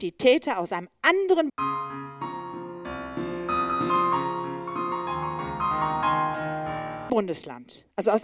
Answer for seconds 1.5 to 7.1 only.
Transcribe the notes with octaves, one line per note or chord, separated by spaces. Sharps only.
C#3 C6 D#6
C#3
F3 A#5 C#6
F3
C2
F3
C2 D#6
D#6
F3
C6 D#6
C#3 A#5 C#6
C#3
C#6
F3 C6 D#6
A#5 C#6
D#2 G#5 C6
A#5 C#6
C#2 A#5 C#6
C6 D#6
D#3
A#5 C#6
D#3 G#5 C6
D#3
A#1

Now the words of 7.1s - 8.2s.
Bundesland, also aus